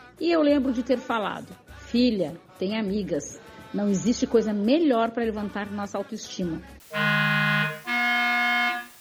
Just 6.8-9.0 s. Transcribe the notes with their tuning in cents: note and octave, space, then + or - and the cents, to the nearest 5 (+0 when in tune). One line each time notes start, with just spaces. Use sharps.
D#3 -35 G#3 +0
B3 -45 F4 -10